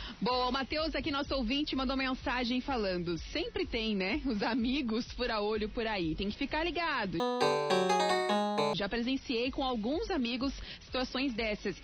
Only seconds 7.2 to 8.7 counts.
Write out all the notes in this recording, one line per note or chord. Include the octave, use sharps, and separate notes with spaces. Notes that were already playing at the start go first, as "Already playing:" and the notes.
Already playing: B3
D3 G4
F#3 G4
G#4
D#4
F#4
G#3
D3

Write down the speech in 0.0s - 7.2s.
Bom, o Matheus aqui, nosso ouvinte, mandou mensagem falando: sempre tem, né? Os amigos fura-olho por aí. Tem que ficar ligado.